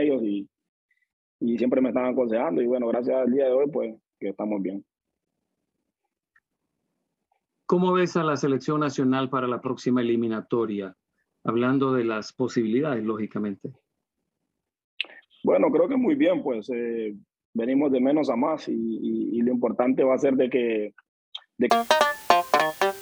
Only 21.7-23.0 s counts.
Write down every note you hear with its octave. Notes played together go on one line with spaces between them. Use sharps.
A#3
D#4
D4
F3
D3
D#3
G3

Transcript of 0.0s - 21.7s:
ellos y, y siempre me están aconsejando. Y bueno, gracias al día de hoy, pues que estamos bien. ¿Cómo ves a la selección nacional para la próxima eliminatoria? Hablando de las posibilidades, lógicamente. Bueno, creo que muy bien, pues eh, venimos de menos a más y, y, y, lo importante va a ser de que, de